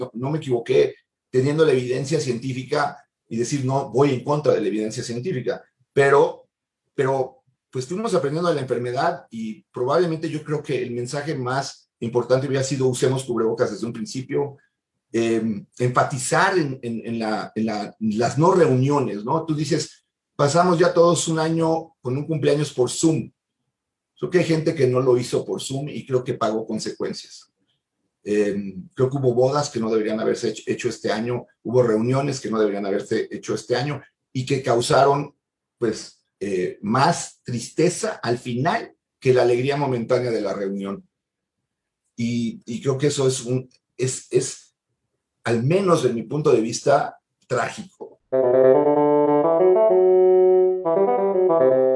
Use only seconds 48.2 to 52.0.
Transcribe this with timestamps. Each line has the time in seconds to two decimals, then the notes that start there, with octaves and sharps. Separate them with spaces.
48.32 C3
48.43 B2
48.53 C3
48.64 C3
48.74 D3
48.85 D3
48.96 D3
49.27 D3
49.44 E3
49.59 F#3
49.75 A3
49.90 F#3
50.85 E3
50.96 G3
51.08 B3
51.18 G3
51.34 F#3
51.49 E3
51.60 C3
51.71 C3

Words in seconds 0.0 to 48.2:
no, me equivoqué teniendo la evidencia científica y decir, no, voy en contra de la evidencia científica, pero, pero pues fuimos aprendiendo de la enfermedad y probablemente yo creo que el mensaje más importante hubiera sido usemos cubrebocas desde un principio, eh, enfatizar en, en, la, en, las no reuniones, ¿no? Tú dices, pasamos ya todos un año con un cumpleaños por Zoom, Creo que hay gente que no lo hizo por Zoom y creo que pagó consecuencias. Em, creo que hubo bodas que no deberían haberse hecho, este año, hubo reuniones que no deberían haberse hecho este año y que causaron, pues, eh, más tristeza al final que la alegría momentánea de la reunión. Y, creo que eso es, un, es, es, al menos de mi punto de vista, trágico,